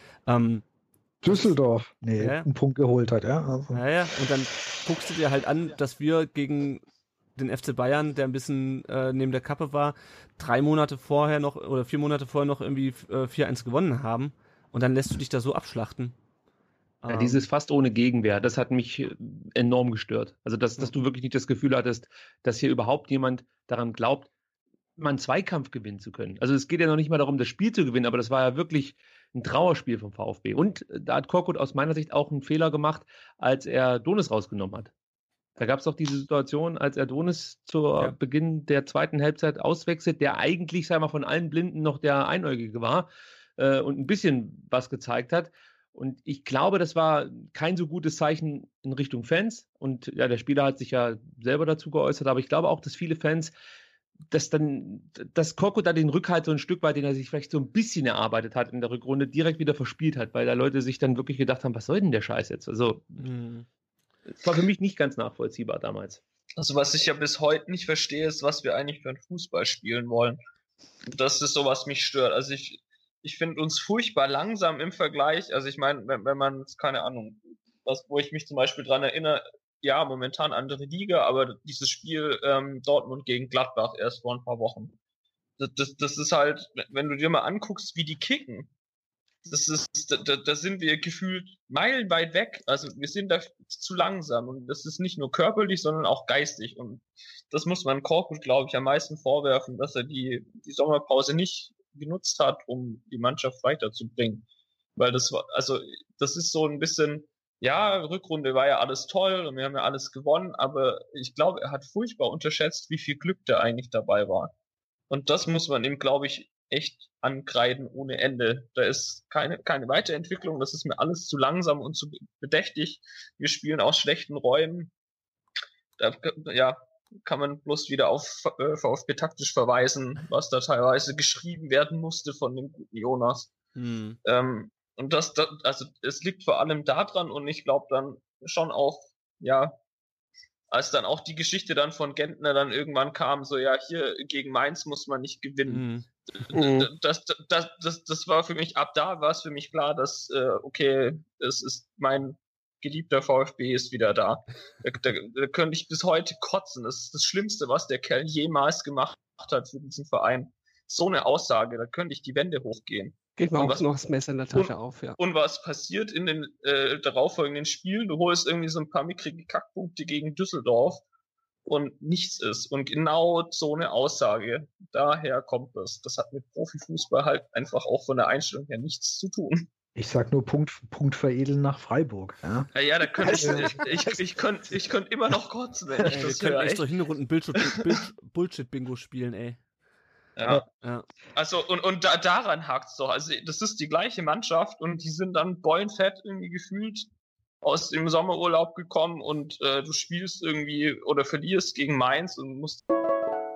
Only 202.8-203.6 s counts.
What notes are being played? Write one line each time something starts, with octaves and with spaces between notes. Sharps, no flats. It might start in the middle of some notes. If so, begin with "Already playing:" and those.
E4 C#5
C#5 E5
A4 E5
F#5